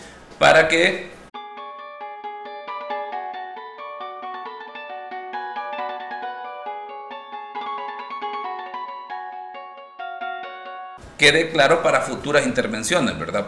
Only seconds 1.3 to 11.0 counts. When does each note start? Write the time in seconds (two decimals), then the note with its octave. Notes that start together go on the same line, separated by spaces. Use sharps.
1.34 G#4 D6
1.57 D5 C#6
1.79 D5
2.01 G#4
2.24 G#4
2.45 D5
2.67 D5 B5
2.81 B5
2.90 G#4 A5
3.12 F#4 G#5
3.34 F#4 A5
3.56 A4 B5
3.78 D5 C#6
4.00 F#4 D6
4.22 F#4 C#6
4.34 A5
4.45 A4 B5
4.60 A5
4.68 D5
4.75 A5
4.89 F#4
5.11 F#4
5.33 B4 G#5
5.56 D5 G#5
5.73 A5
5.78 F#4 B5
5.89 A5
6.00 F#4 A5
6.11 G#5
6.22 B4 F#5
6.44 D5
6.66 G#4
6.89 C#5
7.11 C#5 A5
7.32 G#4 A5
7.55 G#4 B5
7.61 D6
7.66 C#6
7.78 C#5 B5
7.88 A5
7.99 C#5 B5
8.10 C#6
8.21 G#4 C#6
8.33 C#6
8.44 F#4 B5
8.59 A5
8.66 C#5
8.74 B5
8.88 C#5 B5
9.10 F#4 G#5
9.32 F#4
9.54 C#5
9.77 C#5
9.99 F#4 F5
10.21 F#4 F5
10.43 C#5 F#5
10.65 C#5